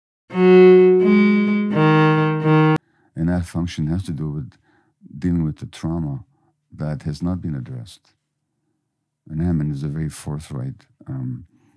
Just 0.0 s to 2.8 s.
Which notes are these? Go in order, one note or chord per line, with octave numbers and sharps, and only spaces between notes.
F#3
G#3
D#3
D#3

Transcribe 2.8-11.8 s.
And that function has to do with dealing with the trauma that has not been addressed. And Hammond is a very forthright, um,